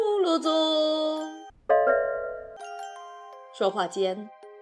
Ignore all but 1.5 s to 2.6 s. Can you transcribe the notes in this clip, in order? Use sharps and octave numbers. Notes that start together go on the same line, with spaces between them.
A4 C#5 D#5 F5 C6
B4 C#5 D5 E5